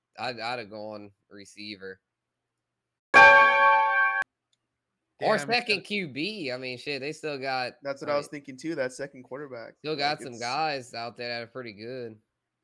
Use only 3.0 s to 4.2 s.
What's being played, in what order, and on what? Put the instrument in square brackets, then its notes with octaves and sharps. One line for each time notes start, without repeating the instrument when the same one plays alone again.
[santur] C#5 G5 A5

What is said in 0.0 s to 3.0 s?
I'd I'd have gone receiver